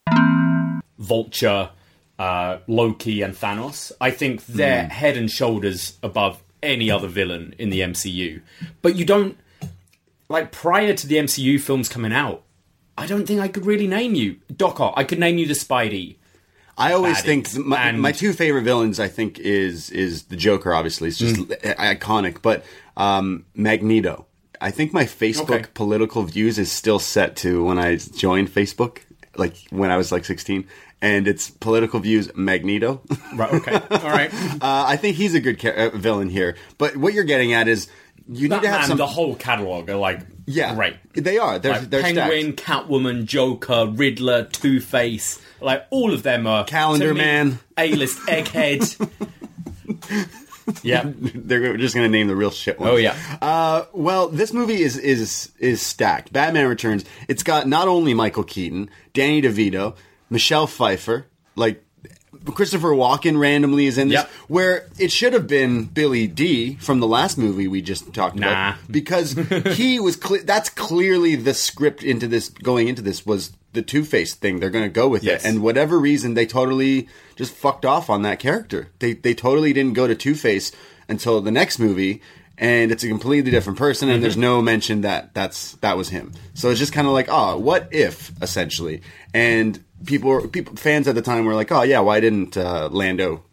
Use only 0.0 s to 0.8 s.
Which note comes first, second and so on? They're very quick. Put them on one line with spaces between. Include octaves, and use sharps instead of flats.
E3 A#3 C4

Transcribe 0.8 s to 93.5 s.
Vulture, uh, Loki, and Thanos. I think they're head and shoulders above any other villain in the MCU. But you don't like prior to the MCU films coming out. I don't think I could really name you Doc Ock. I could name you the Spidey. I always baddies. think my, And- my two favorite villains. I think is is the Joker. Obviously, it's just Mm. iconic. But um, Magneto. I think my Facebook Okay. political views is still set to when I joined Facebook, like when I was like sixteen, and it's political views Magneto. Right. Okay. All right. uh, I think he's a good ca- uh, villain here. But what you're getting at is you need to have Batman, some. the whole catalog are like yeah, great. They are. They're Like they're Penguin, stacked. Catwoman, Joker, Riddler, Two Face, like all of them are Calendar Man. A-list egghead. yeah. They're just going to name the real shit ones. Oh yeah. Uh, well, this movie is is is stacked. Batman Returns. It's got not only Michael Keaton, Danny DeVito, Michelle Pfeiffer. Like Christopher Walken randomly is in this, Yep. where it should have been Billy Dee from the last movie we just talked Nah. about, because he was. Cle- that's clearly the script into this. Going into this was the Two Face thing. They're going to go with Yes. it, and whatever reason, they totally just fucked off on that character. They they totally didn't go to Two Face until the next movie. And it's a completely different person, and there's no mention that that's that was him. So it's just kind of like, oh, what if, essentially? And people, people, fans at the time were like, oh yeah, why didn't uh, Lando